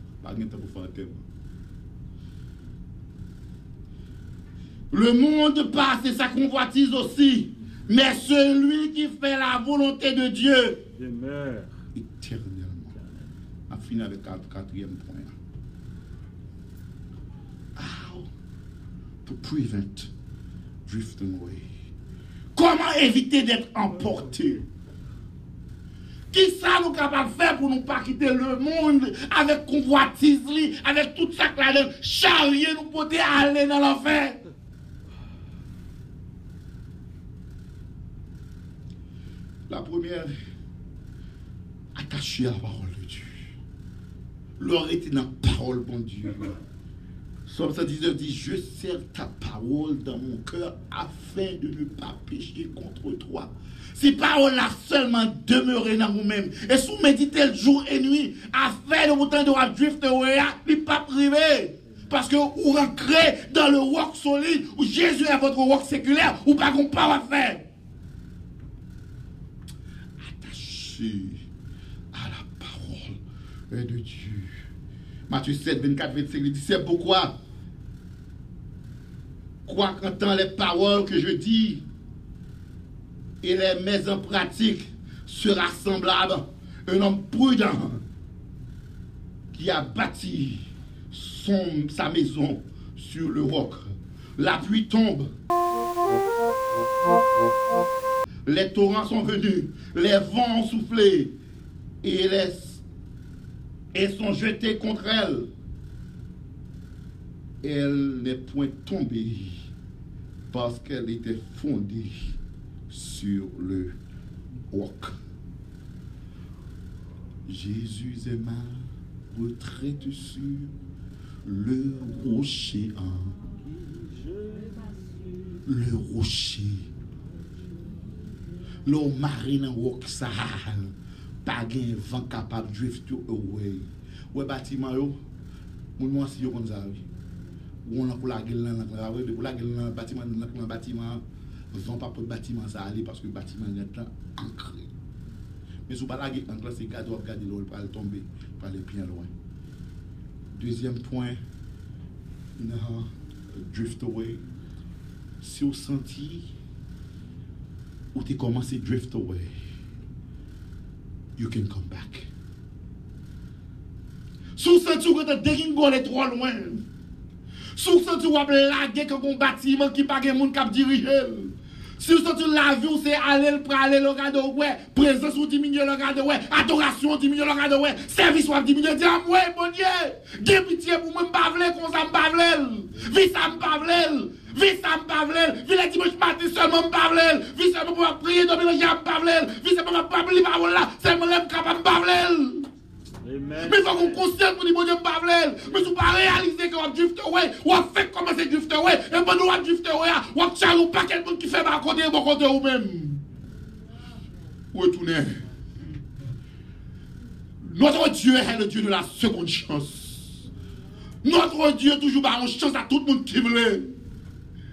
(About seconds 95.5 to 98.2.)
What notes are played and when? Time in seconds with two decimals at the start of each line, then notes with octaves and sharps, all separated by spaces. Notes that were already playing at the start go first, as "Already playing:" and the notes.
Already playing: F4
95.71 A#3
95.95 F4
96.05 A#2 G4
96.27 A#4
96.37 A#3
96.48 C5
96.71 A#2
97.03 F3 A#3
97.36 A#2
97.69 F3 A#3
98.02 C5